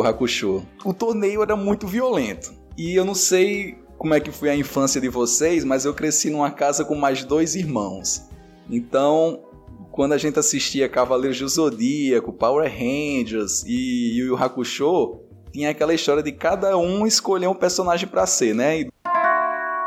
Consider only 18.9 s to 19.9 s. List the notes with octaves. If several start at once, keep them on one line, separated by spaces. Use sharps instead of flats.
F4
E4
F#4